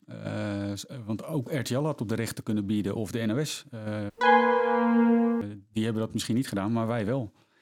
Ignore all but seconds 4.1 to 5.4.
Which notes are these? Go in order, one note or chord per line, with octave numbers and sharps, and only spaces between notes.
A#3 B4 G#5 C6